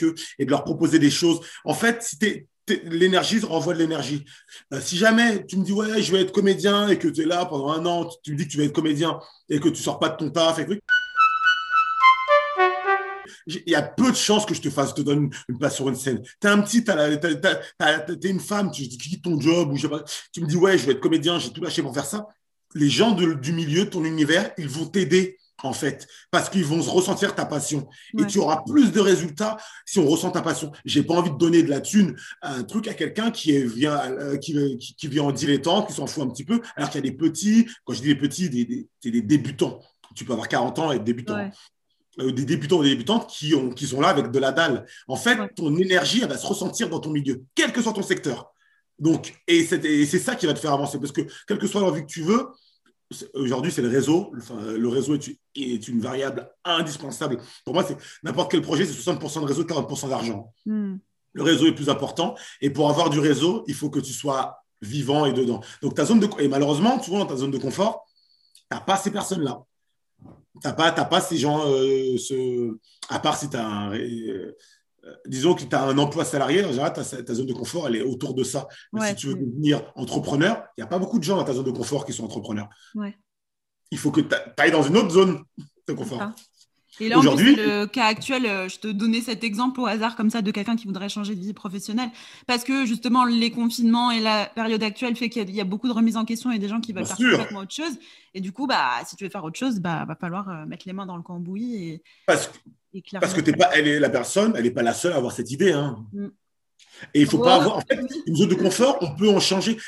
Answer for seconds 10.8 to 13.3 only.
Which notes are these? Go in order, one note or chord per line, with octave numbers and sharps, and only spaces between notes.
F#6
E6
F#6
E6
C6
D5
F#4
G4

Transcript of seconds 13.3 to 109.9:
il y a peu de chances que je te fasse, te donne une, place sur une scène. T'es un petit, t'es une femme, tu quittes ton job ou je sais pas, tu me dis ouais je vais être comédien, j'ai tout lâché pour faire ça. Les gens du milieu, de ton univers, ils vont t'aider en fait, parce qu'ils vont ressentir ta passion. Et tu auras plus de résultats si on ressent ta passion. J'ai pas envie de donner de la thune à un truc à quelqu'un qui vient, euh, qui, qui, vient en dilettante, qui s'en fout un petit peu, alors qu'il y a des petits, quand je dis des petits, des, des, des débutants. Tu peux avoir 40 ans et être débutant. Euh, des débutants ou des débutantes qui, ont, qui sont là avec de la dalle. En fait, ton énergie, elle va se ressentir dans ton milieu, quel que soit ton secteur. Donc, et c'est ça qui va te faire avancer, parce que quelle que soit l'envie que tu veux, Aujourd'hui, c'est le réseau. le réseau est, une variable indispensable. Pour moi, c'est n'importe quel projet, c'est 60% de réseau, 40% d'argent. Hmm. Le réseau est plus important. Et pour avoir du réseau, il faut que tu sois vivant et dedans. Donc, ta zone de et malheureusement, souvent dans ta zone de confort, tu n'as pas ces personnes-là. Tu n'as pas, pas ces gens, euh, ce... à part si tu as un, euh, disons que tu as un emploi salarié, en général, ta, zone de confort, elle est autour de ça. si tu veux devenir entrepreneur, il n'y a pas beaucoup de gens dans ta zone de confort qui sont entrepreneurs. Il faut que tu ailles dans une autre zone de confort. Et là, aujourd'hui, le cas actuel, euh, je te donnais cet exemple au hasard comme ça de quelqu'un qui voudrait changer de vie professionnelle, parce que justement les confinements et la période actuelle fait qu'il y, a beaucoup de remises en question et des gens qui veulent faire complètement autre chose. Et du coup, bah, si tu veux faire autre chose, bah, va falloir euh, mettre les mains dans le cambouis et, parce, parce que t'es pas, elle est la personne, elle n'est pas la seule à avoir cette idée. Hein. Mm. Et il faut pas avoir. En fait, une zone de confort, on peut en changer.